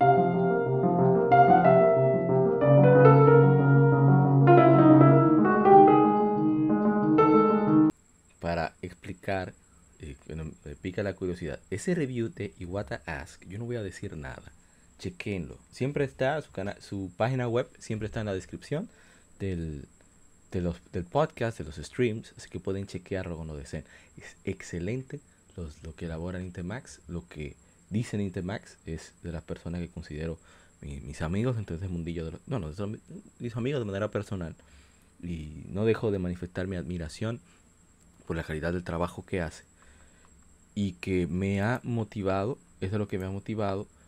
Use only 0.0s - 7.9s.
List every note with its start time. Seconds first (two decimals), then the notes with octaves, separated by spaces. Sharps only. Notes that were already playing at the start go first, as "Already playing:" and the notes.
0.01 C3 F5
0.17 F3
0.34 C3
0.50 A#3
0.66 C3
0.83 F3
0.98 C3
1.15 A#3
1.31 C3 F5
1.47 F3 F#5
1.57 F5
1.65 C3 E5
1.80 A#3
1.96 C3
2.13 F3
2.29 C3
2.45 A#3
2.61 C#3 D5
2.77 F#3
2.83 B4
2.95 C#3
3.05 A4
3.10 A#3
3.27 C#3 A#4
3.43 F#3
3.59 C#3
3.75 A#3
3.92 C#3
4.08 F#3
4.25 C#3
4.41 A#3
4.47 F4
4.57 C#3 E4
4.74 F#3 D#4
4.90 C#3
5.01 E4
5.07 A#3
5.23 D#3
5.38 G#3
5.45 F#4
5.55 G#3
5.65 G4
5.71 D#3
5.87 D#3 G#4
6.04 G#3
6.20 G#3
6.36 D#3
6.52 D#3
6.69 G#3
6.85 G#3
7.02 D#3
7.17 D#3 A4
7.34 G#3
7.50 G#3
7.67 D#3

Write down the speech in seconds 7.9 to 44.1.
para explicar eh, me pica la curiosidad. Ese review de Iwata Ask, yo no voy a decir nada. Chequenlo. Siempre está, su, su página web siempre está en la descripción del, del podcast, de los streams, así que pueden chequearlo cuando deseen. Es excelente los, lo que elabora Intemax, lo que dice Intemax es de las personas que considero mis amigos dentro de mundillo, de los, no, no, mis amigos de manera personal. Y no dejo de manifestar mi admiración por la calidad del trabajo que hace y que me ha motivado, eso es lo que me ha motivado